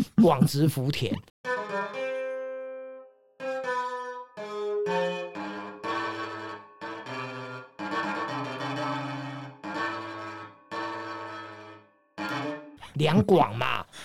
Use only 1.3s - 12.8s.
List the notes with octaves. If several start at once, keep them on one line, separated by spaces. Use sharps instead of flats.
B3
G#3
G3
G#3
C4
C4
B3
G#3
F3
G2
G#2
G#2
B2
G2
G#2
G2
G#2
C3
B2
C3
C3
G2
G#2
G#2
G2
C3
D3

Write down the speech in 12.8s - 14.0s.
两广嘛。